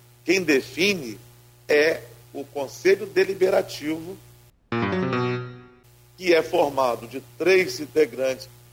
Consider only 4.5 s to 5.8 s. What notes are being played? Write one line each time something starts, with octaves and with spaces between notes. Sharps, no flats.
A#2
G2
F#3
C3
B2